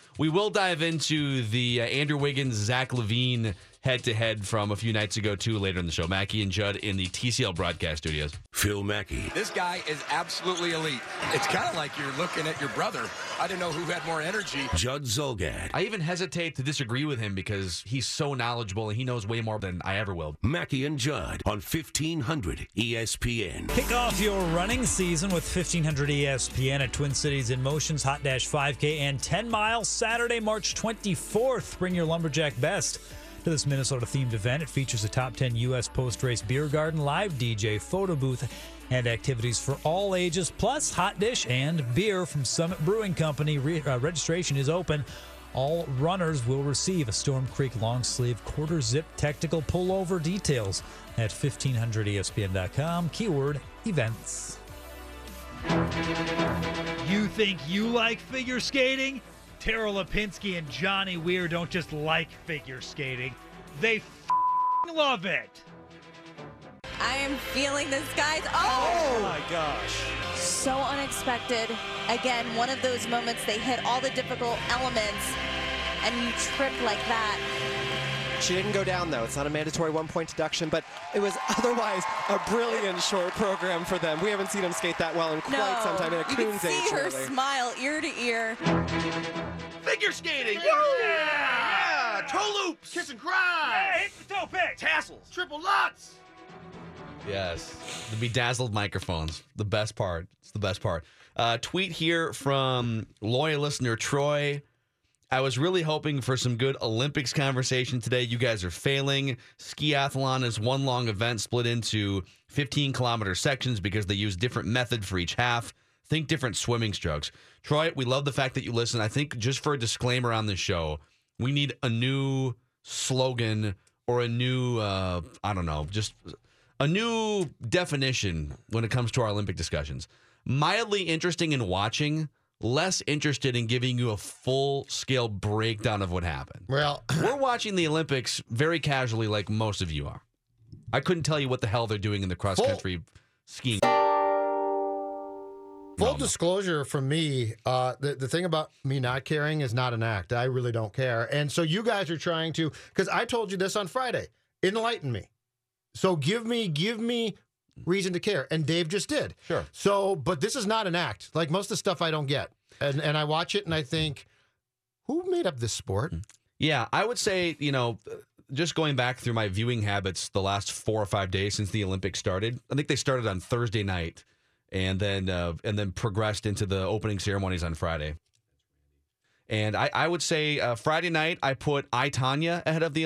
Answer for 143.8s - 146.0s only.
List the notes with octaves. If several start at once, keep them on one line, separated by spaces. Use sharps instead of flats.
D4 G4 A#4 D5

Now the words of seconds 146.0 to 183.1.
Full realm. disclosure from me, uh, the, the thing about me not caring is not an act. I really don't care. And so you guys are trying to, because I told you this on Friday, enlighten me. So give me, give me reason to care. And Dave just did. Sure. So, but this is not an act. Like most of the stuff I don't get. And, and I watch it and I think, who made up this sport? Yeah, I would say, you know, just going back through my viewing habits the last four or five days since the Olympics started. I think they started on Thursday night and then uh, and then progressed into the opening ceremonies on Friday. And I, I would say uh, Friday night I put I Tonya ahead of the